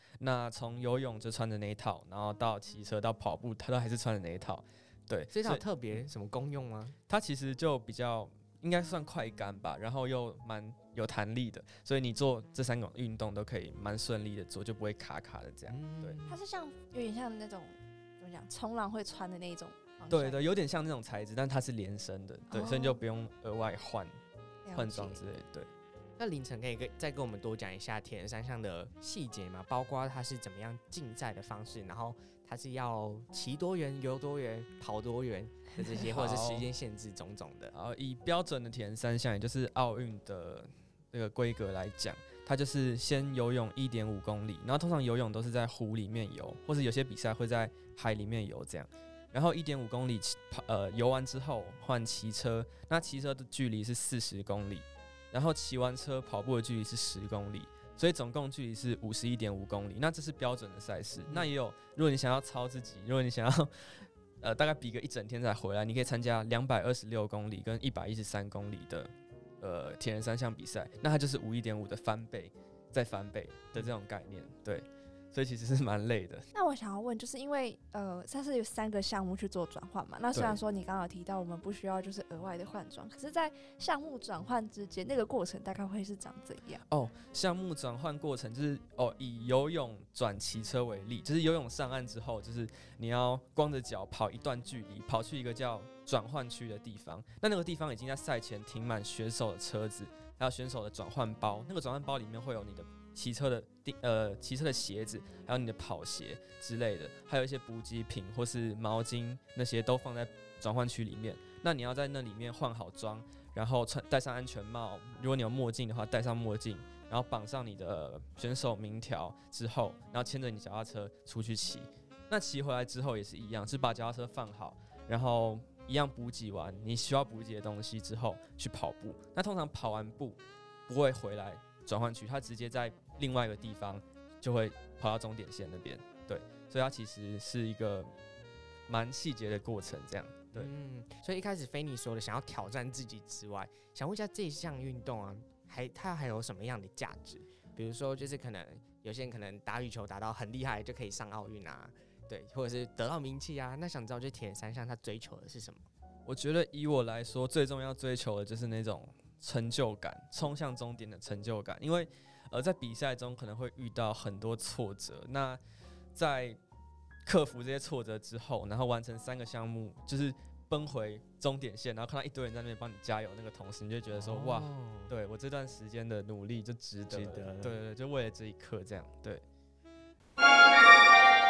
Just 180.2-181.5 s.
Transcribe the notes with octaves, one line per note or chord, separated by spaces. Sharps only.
F5 G#5 C#6 F6
D6 A#6 D7
F5 G5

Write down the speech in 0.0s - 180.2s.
那从游泳就穿着那一套，然后到骑车到跑步，他都还是穿着那一套。对，所以它有特别什么功用吗？它其实就比较应该算快干吧，然后又蛮有弹力的，所以你做这三种运动都可以蛮顺利的做，就不会卡卡的这样。嗯、对，它是像有点像那种怎么讲，冲浪会穿的那种。对对，有点像那种材质，但它是连身的，对，哦、所以你就不用额外换换装之类。对，那凌晨可以跟再跟我们多讲一下铁人三项的细节吗？包括它是怎么样竞赛的方式，然后。它是要骑多远、游多远、跑多远的这些，或者是时间限制种种的。然后以标准的铁人三项，也就是奥运的这个规格来讲，它就是先游泳一点五公里，然后通常游泳都是在湖里面游，或者有些比赛会在海里面游这样。然后一点五公里跑呃游完之后换骑车，那骑车的距离是四十公里，然后骑完车跑步的距离是十公里。所以总共距离是五十一点五公里，那这是标准的赛事。那也有，如果你想要超自己，如果你想要，呃，大概比个一整天才回来，你可以参加两百二十六公里跟一百一十三公里的，呃，铁人三项比赛。那它就是五一点五的翻倍，再翻倍的这种概念，对。所以其实是蛮累的。那我想要问，就是因为呃，它是有三个项目去做转换嘛？那虽然说你刚刚有提到我们不需要就是额外的换装，可是，在项目转换之间，那个过程大概会是长怎样？哦，项目转换过程就是哦，以游泳转骑车为例，就是游泳上岸之后，就是你要光着脚跑一段距离，跑去一个叫转换区的地方。那那个地方已经在赛前停满选手的车子，还有选手的转换包。那个转换包里面会有你的。骑车的地呃骑车的鞋子，还有你的跑鞋之类的，还有一些补给品或是毛巾那些都放在转换区里面。那你要在那里面换好装，然后穿戴上安全帽，如果你有墨镜的话，戴上墨镜，然后绑上你的选手名条之后，然后牵着你脚踏车出去骑。那骑回来之后也是一样，是把脚踏车放好，然后一样补给完你需要补给的东西之后去跑步。那通常跑完步不会回来转换区，它直接在另外一个地方就会跑到终点线那边。对，所以它其实是一个蛮细节的过程，这样。对，嗯，所以一开始菲尼说的想要挑战自己之外，想问一下这项运动啊，还它还有什么样的价值？比如说，就是可能有些人可能打羽球打到很厉害就可以上奥运啊，对，或者是得到名气啊。那想知道，就铁人三项他追求的是什么？我觉得以我来说，最重要追求的就是那种成就感，冲向终点的成就感。因为呃，在比赛中可能会遇到很多挫折，那在克服这些挫折之后，然后完成三个项目，就是奔回终点线，然后看到一堆人在那边帮你加油，那个同时你就觉得说，哦、哇，对我这段时间的努力就值得，值得，对对对，就为了这一刻这样，对。